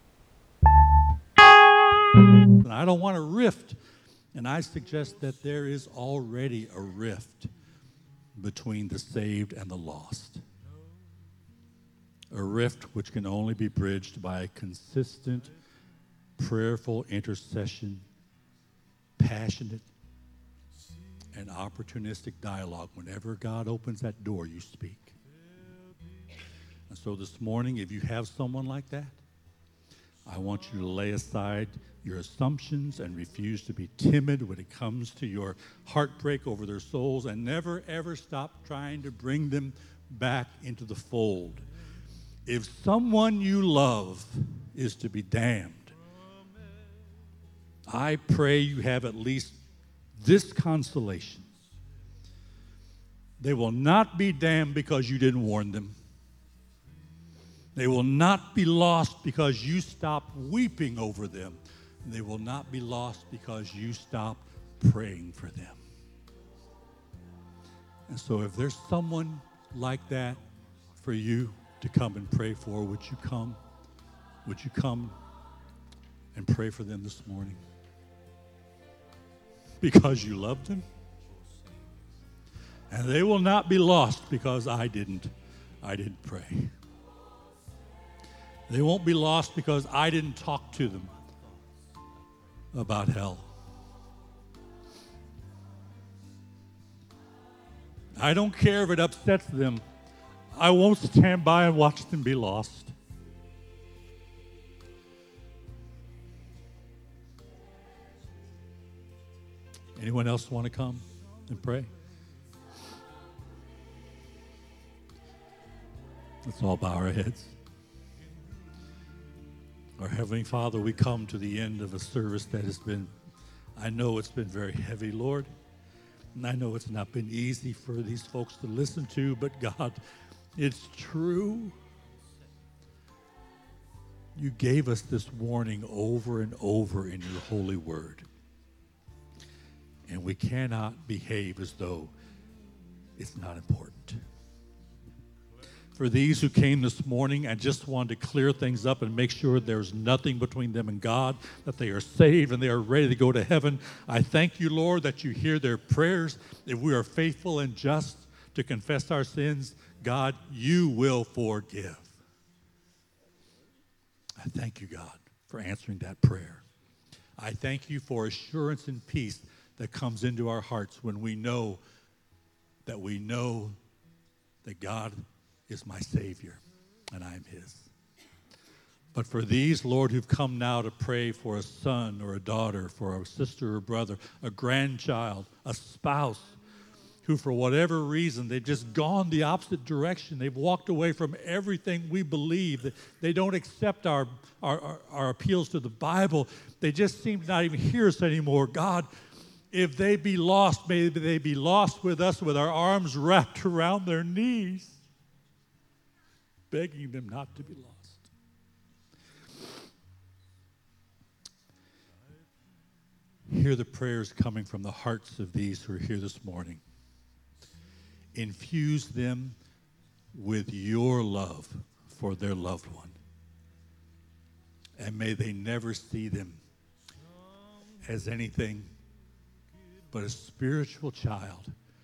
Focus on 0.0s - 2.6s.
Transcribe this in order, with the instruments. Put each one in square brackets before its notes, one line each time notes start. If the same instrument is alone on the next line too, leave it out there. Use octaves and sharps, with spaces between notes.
[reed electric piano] D2 A5
[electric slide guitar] G#4 [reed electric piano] G5 C#6
[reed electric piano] A#2 G3